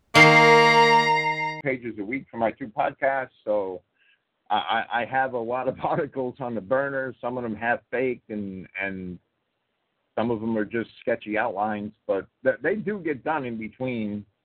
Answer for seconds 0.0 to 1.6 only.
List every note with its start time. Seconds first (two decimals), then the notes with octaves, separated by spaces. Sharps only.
0.15 D#3 A#3 A#5 C7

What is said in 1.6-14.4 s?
pages a week for my two podcasts. So I, I have a lot of articles on the burner. Some of them have fake, and and some of them are just sketchy outlines. But they do get done in between,